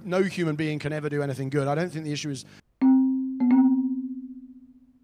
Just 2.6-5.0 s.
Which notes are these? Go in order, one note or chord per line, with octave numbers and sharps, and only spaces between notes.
C4
B3
C4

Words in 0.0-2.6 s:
no human being can ever do anything good. I don't think the issue is.